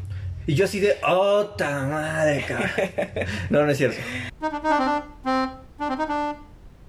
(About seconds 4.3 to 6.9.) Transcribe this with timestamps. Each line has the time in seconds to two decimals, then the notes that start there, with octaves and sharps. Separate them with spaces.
4.42 D#4
4.52 D4
4.63 D#4
4.70 D4
4.79 C4
4.86 D4
5.25 C4
5.80 D4
5.89 C4
5.99 D#4
6.09 D4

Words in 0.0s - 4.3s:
Y yo así de, ¡oh, madre, No, no es cierto.